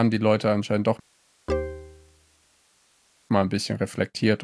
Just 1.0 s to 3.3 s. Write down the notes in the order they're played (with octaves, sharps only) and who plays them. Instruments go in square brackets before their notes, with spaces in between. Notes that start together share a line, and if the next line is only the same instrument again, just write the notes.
[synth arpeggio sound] D#2 G4 C5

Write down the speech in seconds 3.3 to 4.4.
mal ein bisschen reflektiert